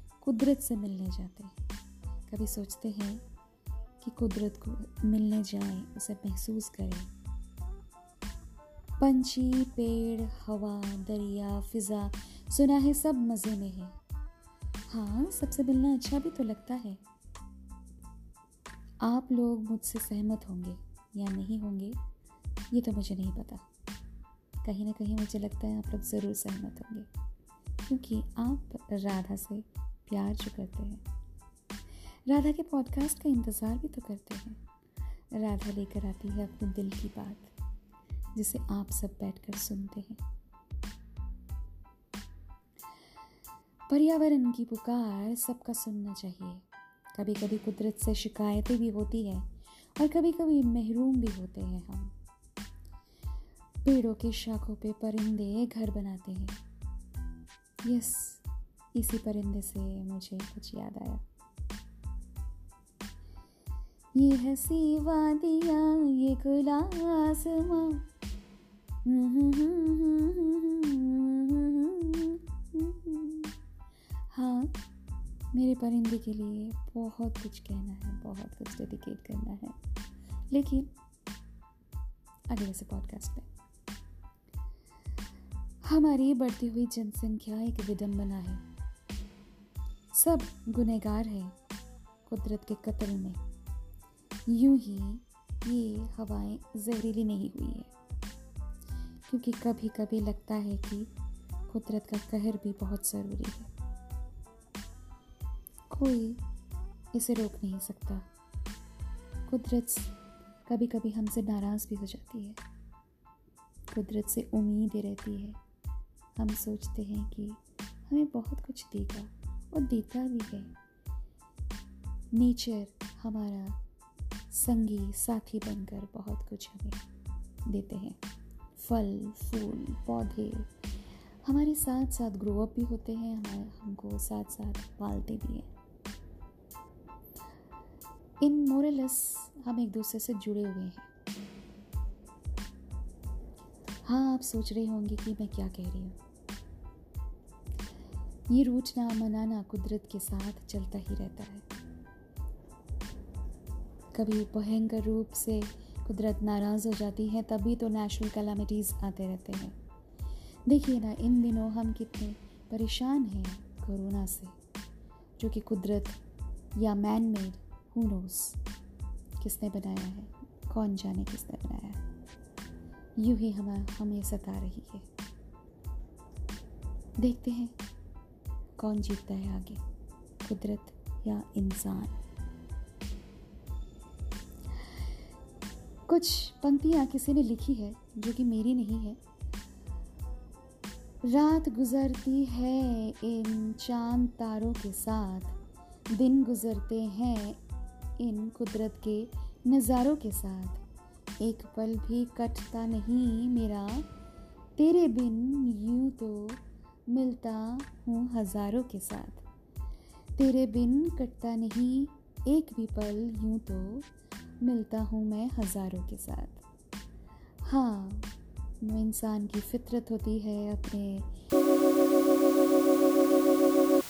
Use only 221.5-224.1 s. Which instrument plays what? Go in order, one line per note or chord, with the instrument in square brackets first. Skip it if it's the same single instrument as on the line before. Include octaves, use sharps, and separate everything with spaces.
[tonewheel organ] C#4 D#4 F#4 C#5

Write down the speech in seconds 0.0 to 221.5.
कुदरत से मिलने जाते हैं। कभी सोचते हैं कि कुदरत को मिलने जाएँ, उसे महसूस करें। पंछी, पेड़, हवा, दरिया, फिज़ा, सुना है सब मज़े में है। हाँ सबसे मिलना अच्छा भी तो लगता है। आप लोग मुझसे सहमत होंगे या नहीं होंगे, ये तो मुझे नहीं पता। कहीं ना कहीं मुझे लगता है आप लोग ज़रूर सहमत होंगे, क्योंकि आप राधा से प्यार जो करते हैं, राधा के पॉडकास्ट का इंतज़ार भी तो करते हैं। राधा लेकर आती है अपने दिल की बात, जिसे आप सब बैठकर सुनते हैं। पर्यावरण की पुकार सबका सुनना चाहिए। कभी कभी कुदरत से शिकायतें भी होती है और कभी कभी महरूम भी होते हैं हम। पेड़ों के शाखों पे परिंदे घर बनाते हैं। यस, इसी परिंदे से मुझे कुछ याद आया। ये हसी वादिया ये खुला हाँ मेरे परिंदे के लिए बहुत कुछ कहना है, बहुत कुछ डेडिकेट करना है। लेकिन अगले से पॉडकास्ट पे। हमारी बढ़ती हुई जनसंख्या एक विडंबना है। सब गुनहगार हैं कुदरत के कत्ल में। यूँ ही ये हवाएँ जहरीली नहीं हुई है। क्योंकि कभी कभी लगता है कि कुदरत का कहर भी बहुत ज़रूरी है। कोई इसे रोक नहीं सकता। कुदरत कभी कभी हमसे नाराज़ भी हो जाती है। कुदरत से उम्मीदें रहती है। हम सोचते हैं कि हमें बहुत कुछ देगा और देता भी है। नेचर हमारा संगी साथी बनकर बहुत कुछ हमें देते हैं। फल, फूल, पौधे हमारे साथ साथ ग्रो अप भी होते हैं। हमारे, हमको साथ साथ पालते भी हैं। इन मोरलेस हम एक दूसरे से जुड़े हुए हैं। हाँ आप सोच रहे होंगे कि मैं क्या कह रही हूँ। ये रूठना मनाना कुदरत के साथ चलता ही रहता है। कभी भयंकर रूप से कुदरत नाराज़ हो जाती है, तभी तो नेचुरल कैलामिटीज़ आते रहते हैं। देखिए ना, इन दिनों हम कितने परेशान हैं कोरोना से, जो कि कुदरत या मैन मेड हु नोस किसने बनाया है? कौन जाने किसने बनाया है? यूँ ही हम, हमें सता रही है। देखते हैं कौन जीतता है आगे, कुदरत या इंसान। कुछ पंक्तियाँ किसी ने लिखी है जो कि मेरी नहीं है। रात गुजरती है इन चाँद तारों के साथ, दिन गुजरते हैं इन कुदरत के नज़ारों के साथ। एक पल भी कटता नहीं मेरा। तेरे बिन यूँ तो मिलता हूँ हज़ारों के साथ। तेरे बिन कटता नहीं एक भी पल यूँ तो मिलता हूँ मैं हज़ारों के साथ। हाँ इंसान की फितरत होती है अपने